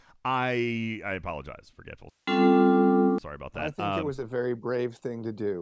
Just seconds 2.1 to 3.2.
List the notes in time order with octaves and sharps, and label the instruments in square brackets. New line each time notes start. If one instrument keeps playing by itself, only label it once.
[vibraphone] G3 C4 C#4 F4 A4 D6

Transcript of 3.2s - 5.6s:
Sorry about that. I think Um, it was a very brave thing to do.